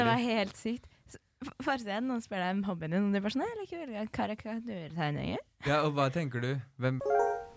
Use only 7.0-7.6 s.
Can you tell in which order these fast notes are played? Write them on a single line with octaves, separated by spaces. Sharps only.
C#5 G#4 F5 G5 A#4